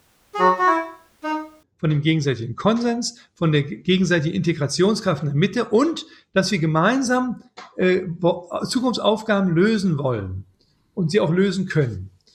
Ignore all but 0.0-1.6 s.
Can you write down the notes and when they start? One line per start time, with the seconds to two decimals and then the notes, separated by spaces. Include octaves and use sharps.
0.34 G#4
0.39 F#3 F#4
0.59 F#4
0.67 E4
1.24 D#4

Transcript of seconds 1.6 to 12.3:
von dem gegenseitigen Konsens, von der gegenseitigen Integrationskraft in der Mitte und dass wir gemeinsam äh, Zukunftsaufgaben lösen wollen und sie auch lösen können.